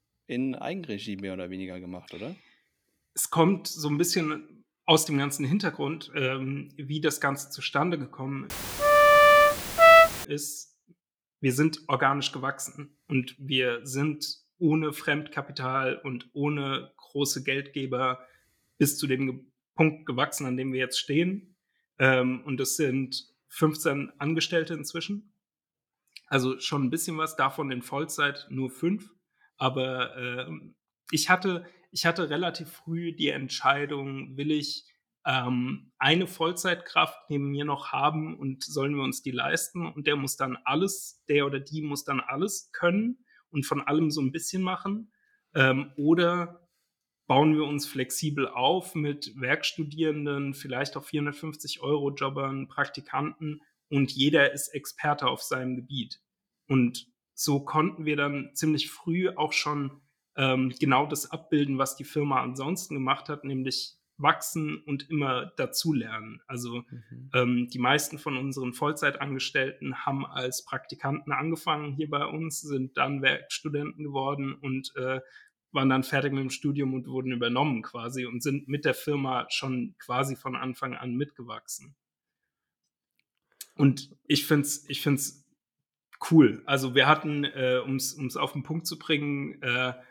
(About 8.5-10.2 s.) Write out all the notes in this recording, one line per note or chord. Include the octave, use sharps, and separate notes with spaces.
D5
E5